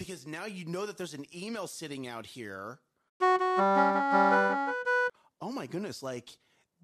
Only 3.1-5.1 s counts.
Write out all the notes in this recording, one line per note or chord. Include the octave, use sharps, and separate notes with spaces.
F#4
F#4
G3
C#4
C#4
G3
B4
C#4
B4
B4